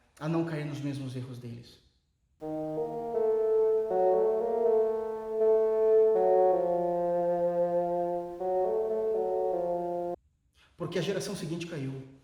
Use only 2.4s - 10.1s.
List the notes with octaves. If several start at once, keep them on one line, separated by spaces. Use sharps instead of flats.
D#3
A#3
A3
F#3
A3
A#3
A3
A3
F#3
F3
F#3
A3
A3
F#3
F3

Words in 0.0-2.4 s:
a não cair nos mesmos erros deles.